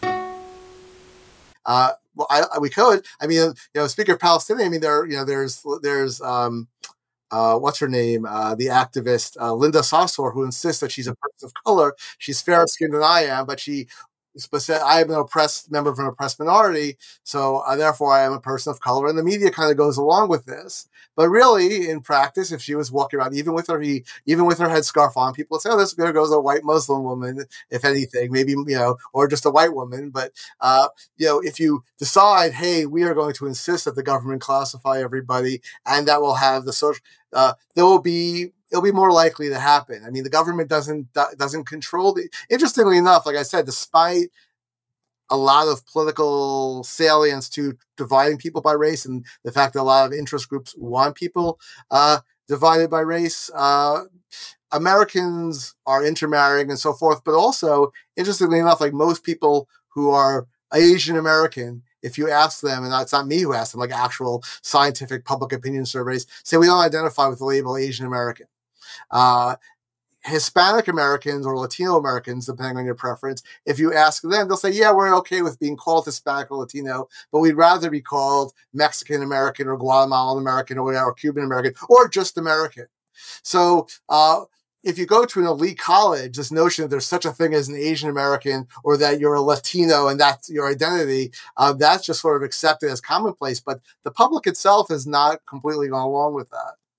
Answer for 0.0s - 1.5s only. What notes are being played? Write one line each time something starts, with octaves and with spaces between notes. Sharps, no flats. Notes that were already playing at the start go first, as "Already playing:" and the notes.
F#4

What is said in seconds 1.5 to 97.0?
Uh, well, I, I, we could. I mean, you know, speaking of Palestinian, I mean, there, you know, there's, there's, um, uh, what's her name? Uh, the activist uh, Linda Sarsour, who insists that she's a person of color. She's fairer skinned than I am, but she I am an oppressed member of an oppressed minority, so uh, therefore I am a person of color. And the media kind of goes along with this, but really, in practice, if she was walking around, even with her he, even with her headscarf on, people would say, "Oh, this there goes a white Muslim woman." If anything, maybe you know, or just a white woman. But uh, you know, if you decide, "Hey, we are going to insist that the government classify everybody," and that will have the social, uh, there will be it'll be more likely to happen. I mean, the government doesn't doesn't control the. Interestingly enough, like I said, despite a lot of political salience to dividing people by race, and the fact that a lot of interest groups want people uh, divided by race, uh, Americans are intermarrying and so forth. But also, interestingly enough, like most people who are Asian American if you ask them, and it's not me who asked them, like actual scientific public opinion surveys, say we don't identify with the label Asian American. Uh, Hispanic Americans or Latino Americans, depending on your preference, if you ask them, they'll say, Yeah, we're okay with being called Hispanic or Latino, but we'd rather be called Mexican American or Guatemalan American or whatever, Cuban American, or just American. So, uh, if you go to an elite college, this notion that there's such a thing as an Asian American or that you're a Latino and that's your identity, uh, that's just sort of accepted as commonplace. But the public itself has not completely gone along with that.